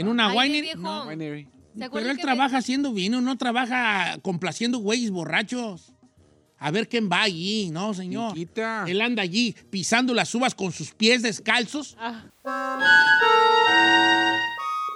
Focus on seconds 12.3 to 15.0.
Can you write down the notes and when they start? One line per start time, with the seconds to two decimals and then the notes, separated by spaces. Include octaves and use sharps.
12.46 C4 C5 C#5
12.81 A5 F#6 G#6
13.21 A4 A#4 A#5
13.67 A2 F#5 G6
14.58 C#6 D#6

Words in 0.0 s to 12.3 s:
En una winery. viejo. No, winery. ¿Se Pero él trabaja haciendo vino, no trabaja complaciendo güeyes borrachos. A ver quién va allí, no, señor. Quita. Él anda allí pisando las uvas con sus pies descalzos Ah.